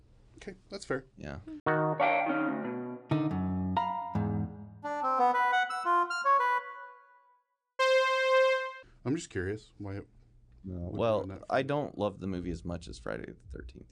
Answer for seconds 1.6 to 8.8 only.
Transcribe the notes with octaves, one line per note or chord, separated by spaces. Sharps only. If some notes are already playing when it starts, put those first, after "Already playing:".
D#3 F#4
D4 C#5 F5 G5
D#3 C#4
D2
B2
D3 D#3 D#4
F#2
F5 A#5 B5
E2 G#2
D4
C4
B3
B4
F#5
E6
F4
F6
C#5
B4
C5